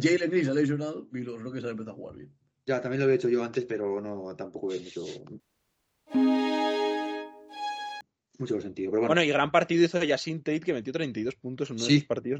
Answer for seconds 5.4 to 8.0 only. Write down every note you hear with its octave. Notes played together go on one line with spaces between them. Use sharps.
C4 D#4 G#4 G#5
G#5